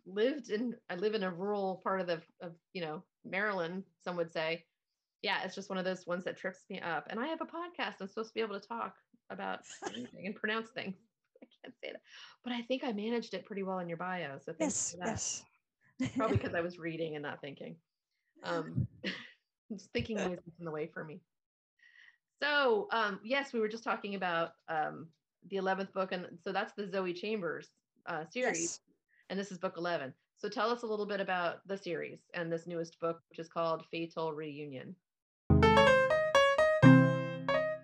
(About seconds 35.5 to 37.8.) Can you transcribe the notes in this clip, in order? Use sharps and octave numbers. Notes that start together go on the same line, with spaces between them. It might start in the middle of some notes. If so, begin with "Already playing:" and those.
Already playing: E2 C3 D#3 G#3
A4
C#5
C5
D#5
C#5
D#5
C3 E3 C4 C5
C#5
D#5